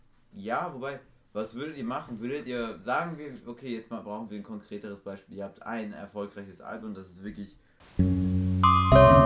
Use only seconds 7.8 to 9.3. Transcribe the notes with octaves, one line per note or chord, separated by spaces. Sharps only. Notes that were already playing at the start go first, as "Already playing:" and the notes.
F#2
C6 D6 D#6
C2 C3 C#5 E5
D#2 C#3